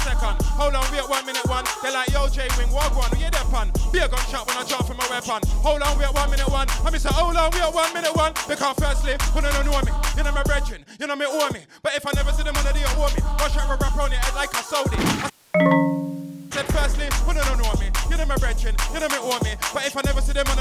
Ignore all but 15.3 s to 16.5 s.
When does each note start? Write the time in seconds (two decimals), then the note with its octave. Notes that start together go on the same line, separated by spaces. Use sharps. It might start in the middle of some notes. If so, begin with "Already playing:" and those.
15.54 F3
15.60 C#4
15.66 D#3
15.71 C#4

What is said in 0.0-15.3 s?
second. Hold on, wait one minute, one. They're like, yo, J Wing, walk on, we are there, pan. Be a gunshot when I draw from a weapon. Hold on, wait one minute, one. I mean, say, hold on, wait one minute, one. Because firstly, who don't know me? You know my brethren, you know me owe me. But if I never see them on the owe me. Watch out, rap on your head like a Saudi. I